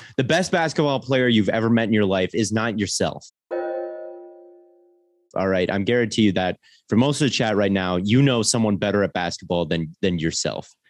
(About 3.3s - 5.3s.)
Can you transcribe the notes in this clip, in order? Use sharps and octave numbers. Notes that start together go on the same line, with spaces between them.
F4 A#4 C5 C#5 D#5 G5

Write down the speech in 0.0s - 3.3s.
The best basketball player you've ever met in your life is not yourself.